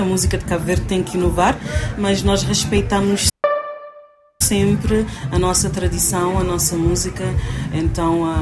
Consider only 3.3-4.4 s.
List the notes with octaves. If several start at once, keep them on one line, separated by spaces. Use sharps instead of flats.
D5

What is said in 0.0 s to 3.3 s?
música de Cabo Verde tem que inovar, mas nós respeitamos